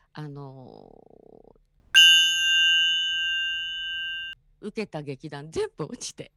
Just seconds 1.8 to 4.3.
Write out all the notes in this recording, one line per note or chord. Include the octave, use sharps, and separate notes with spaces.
G6 F7 F#7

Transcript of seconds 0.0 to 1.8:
あの